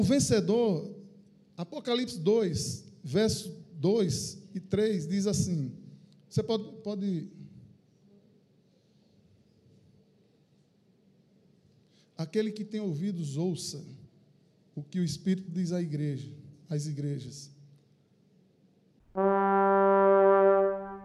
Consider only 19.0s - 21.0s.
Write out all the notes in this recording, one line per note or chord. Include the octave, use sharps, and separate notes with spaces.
G3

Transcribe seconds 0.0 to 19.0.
vencedor, Apocalipse 2, verso 2 e 3 diz assim: você pode, pode. Aquele que tem ouvidos, ouça o que o Espírito diz à igreja, às igrejas.